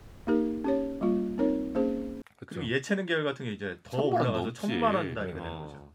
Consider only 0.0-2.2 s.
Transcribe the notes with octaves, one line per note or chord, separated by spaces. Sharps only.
A#3 D#4 G4 A#4
C#4 G4 C#5
G3 A#3 F4
C4 D#4 A#4 C#5
A#3 C#4 G#4 C5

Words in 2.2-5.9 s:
그리고 예체능 계열 같은 게 이제 더 천만 올라가서 넘지. 천만 원 단위가 되는 어, 거죠.